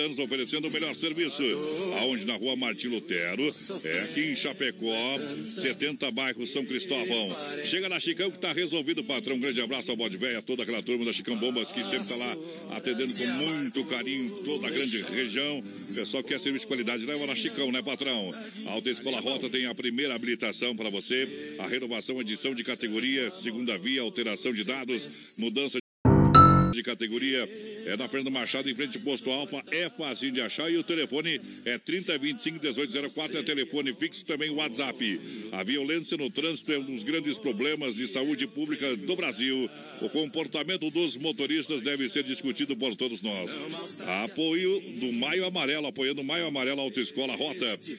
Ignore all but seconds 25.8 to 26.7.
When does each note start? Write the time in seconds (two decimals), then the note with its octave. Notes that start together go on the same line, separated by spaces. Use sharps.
26.05 G1 C2 C3
26.35 F#1 E6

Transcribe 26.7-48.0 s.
de categoria. É na Fernando Machado, em frente ao posto Alfa. É fácil de achar e o telefone é 3025 1804. É telefone fixo, também o WhatsApp. A violência no trânsito é um dos grandes problemas de saúde pública do Brasil. O comportamento dos motoristas deve ser discutido por todos nós. Apoio do Maio Amarelo, apoiando o Maio Amarelo Autoescola Rota.